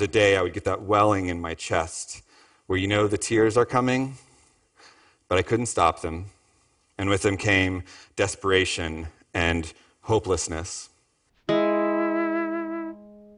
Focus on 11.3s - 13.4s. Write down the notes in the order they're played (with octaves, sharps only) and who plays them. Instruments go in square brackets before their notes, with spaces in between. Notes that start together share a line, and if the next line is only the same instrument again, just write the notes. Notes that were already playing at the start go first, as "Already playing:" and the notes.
[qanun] G#3 [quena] E4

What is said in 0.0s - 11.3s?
a day, I would get that welling in my chest where you know the tears are coming, but I couldn't stop them. And with them came desperation and hopelessness,